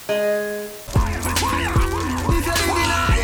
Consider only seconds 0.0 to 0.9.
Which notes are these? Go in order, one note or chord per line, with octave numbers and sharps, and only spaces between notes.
G#3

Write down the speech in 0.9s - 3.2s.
you live in a